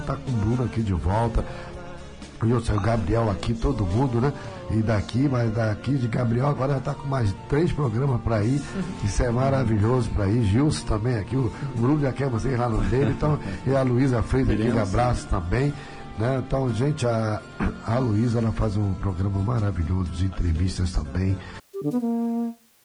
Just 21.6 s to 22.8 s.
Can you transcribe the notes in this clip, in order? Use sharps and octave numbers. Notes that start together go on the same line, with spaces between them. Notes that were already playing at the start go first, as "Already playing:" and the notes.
G4
D3
B3
A#3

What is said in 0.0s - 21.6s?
tá com o Bruno aqui de volta. E o seu Gabriel aqui, todo mundo, né? E daqui, mas daqui de Gabriel agora já está com mais três programas para ir. Isso é maravilhoso para ir. Gilson também aqui, o Bruno já quer vocês lá no dele. Então, e a Luísa Freitas aqui, abraço também. Né? Então, gente, a, a Luísa ela faz um programa maravilhoso de entrevistas também.